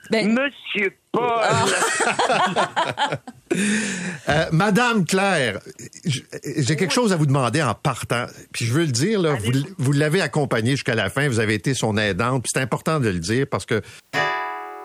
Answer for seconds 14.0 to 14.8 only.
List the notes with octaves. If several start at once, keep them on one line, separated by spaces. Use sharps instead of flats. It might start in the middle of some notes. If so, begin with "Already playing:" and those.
E4 F#4 G#4 D5